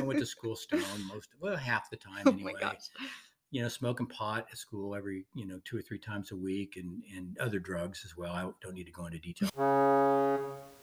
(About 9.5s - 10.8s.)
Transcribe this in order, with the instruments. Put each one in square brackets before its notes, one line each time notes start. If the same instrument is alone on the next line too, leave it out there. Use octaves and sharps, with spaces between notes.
[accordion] C#3